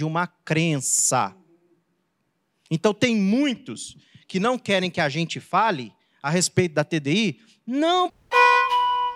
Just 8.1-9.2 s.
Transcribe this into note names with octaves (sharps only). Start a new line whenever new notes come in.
B4 C6
B5